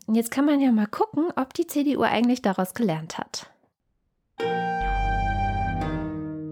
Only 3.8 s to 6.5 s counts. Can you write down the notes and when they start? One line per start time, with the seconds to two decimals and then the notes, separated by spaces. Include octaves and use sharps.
4.40 A#2 F3 A#4 G5
4.81 F#1 E2 G2
5.81 D#3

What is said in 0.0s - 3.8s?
Und jetzt kann man ja mal gucken, ob die CDU eigentlich daraus gelernt hat.